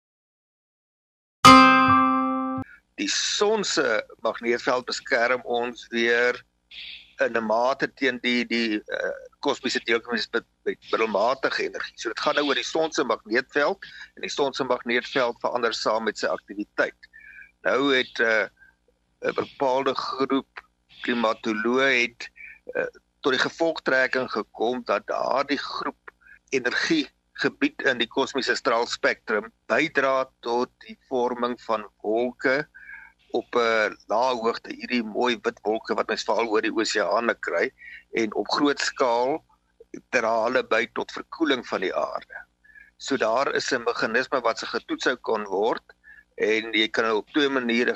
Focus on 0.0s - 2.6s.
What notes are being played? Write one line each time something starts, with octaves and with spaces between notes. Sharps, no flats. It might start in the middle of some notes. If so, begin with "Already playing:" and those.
C4 C5 C6 D#6
D6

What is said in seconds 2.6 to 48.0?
Die son se magneetveld beskerm ons weer in 'n mate teen die die uh, kosmiese deeltjies met, met middelmatige energie. So dit gaan nou oor die son se magneetveld en die son se magneetveld verander saam met sy aktiwiteit. Nou het uh, 'n bepaalde groep klimatoloë het uh, tot die gevolgtrekking gekom dat daardie groep energie gebied in die kosmiese straalspektrum bydra tot die vorming van wolke op 'n uh, lae hoogte hierdie mooi wit wolke wat mens veral oor die oseane kry en op groot skaal dra hulle by tot verkoeling van die aarde. So daar is 'n meganisme wat se getoets sou kon word en jy kan op twee maniere